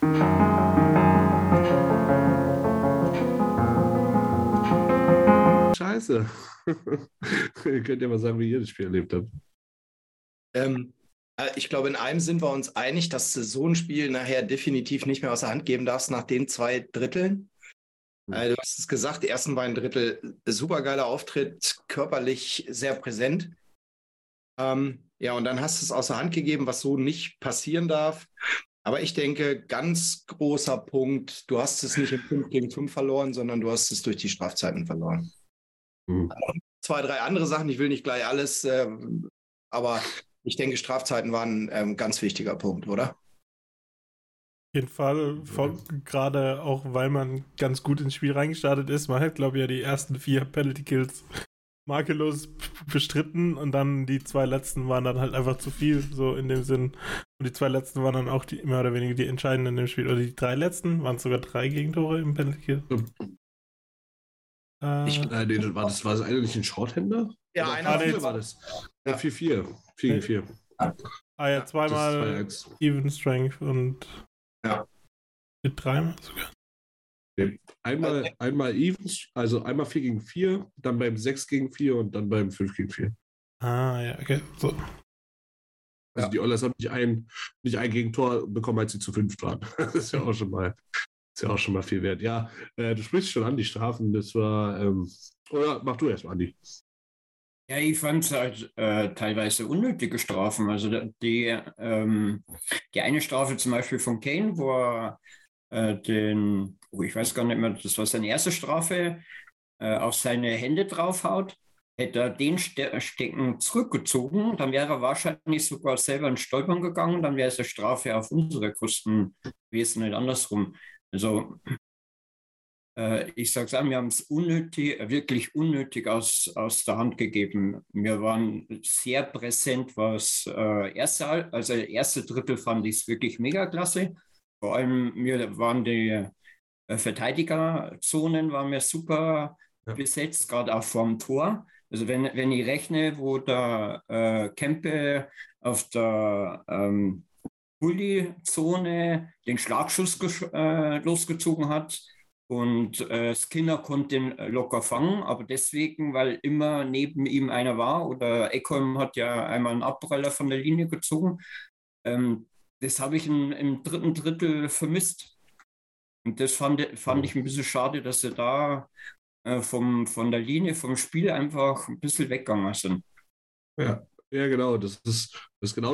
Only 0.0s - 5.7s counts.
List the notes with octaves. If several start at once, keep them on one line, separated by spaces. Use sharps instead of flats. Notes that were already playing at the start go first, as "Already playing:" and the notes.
D#3
F#2
G#3
F#2
D#3
F#2
G#3
F#2
F3
C#3
A3
C#3
F3
C#3
A3
C#3
F3
B3
G#3
A#2
F3
B3
G#3
A#2
G#3
F3
C4
F3
G#3
F3